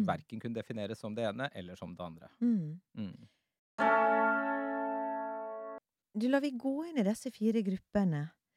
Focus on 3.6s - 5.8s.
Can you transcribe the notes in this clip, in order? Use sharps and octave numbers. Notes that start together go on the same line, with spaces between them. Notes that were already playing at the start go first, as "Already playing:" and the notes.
A3 C#4 A4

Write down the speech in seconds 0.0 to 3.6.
verken kunne defineres som det ene eller som det andre. Mm.